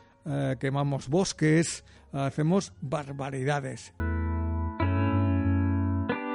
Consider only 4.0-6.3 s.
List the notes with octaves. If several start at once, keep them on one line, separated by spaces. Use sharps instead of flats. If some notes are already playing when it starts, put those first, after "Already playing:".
Already playing: E2 A3 E4 B4
F#2 A3 C#4 E4
G2
G2
F#2
F#2
B3 D4 G4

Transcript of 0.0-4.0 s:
eh, quemamos bosques, hacemos barbaridades.